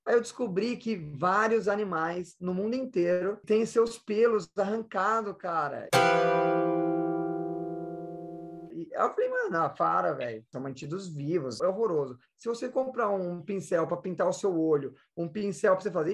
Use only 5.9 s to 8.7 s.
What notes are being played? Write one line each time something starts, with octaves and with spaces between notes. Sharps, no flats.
E3 F3 G4 B4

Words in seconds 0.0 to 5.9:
Aí eu descobri que vários animais no mundo inteiro têm seus pelos arrancados, cara cara.